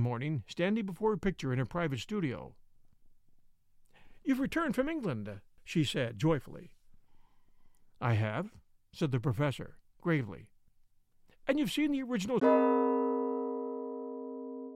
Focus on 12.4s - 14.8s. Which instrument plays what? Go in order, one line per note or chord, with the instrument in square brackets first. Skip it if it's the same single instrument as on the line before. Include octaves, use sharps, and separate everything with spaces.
[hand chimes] C4 G#4 A#4 D#5 B5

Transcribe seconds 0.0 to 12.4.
morning standing before a picture in her private studio. You've returned from England, she said joyfully. I have, said the professor gravely. And you've seen the original